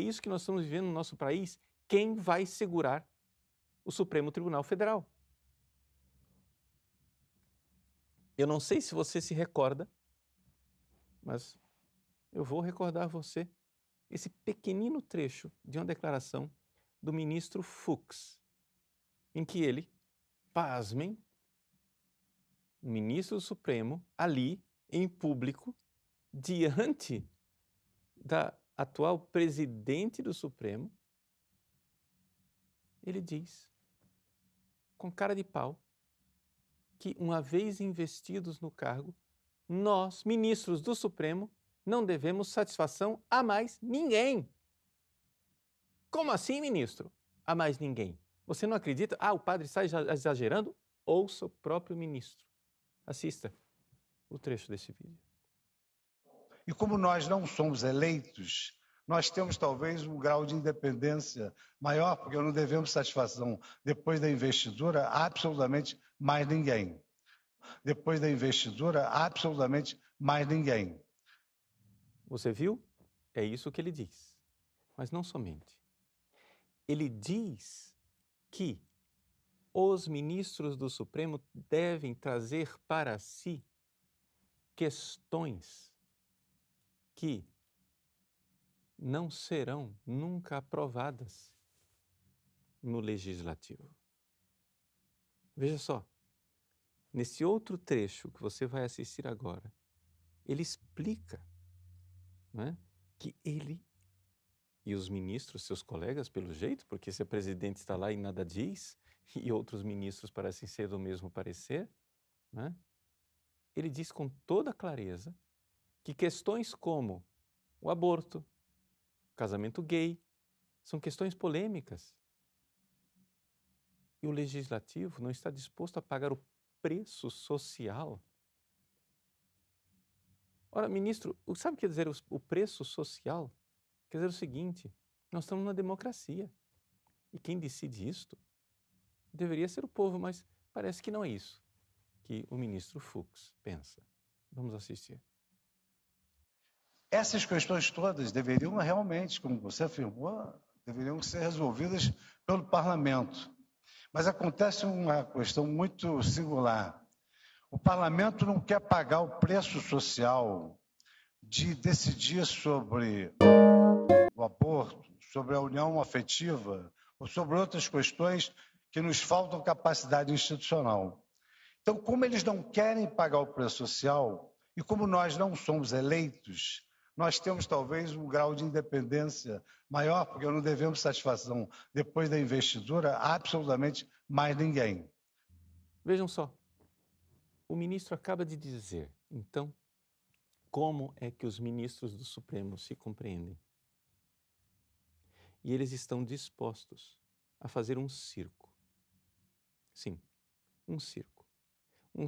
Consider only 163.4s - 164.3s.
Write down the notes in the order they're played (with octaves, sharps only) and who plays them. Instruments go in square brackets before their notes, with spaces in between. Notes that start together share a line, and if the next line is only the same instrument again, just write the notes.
[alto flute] G#3 [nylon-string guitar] D#4 A#4 D5
[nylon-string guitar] F4 [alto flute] C#5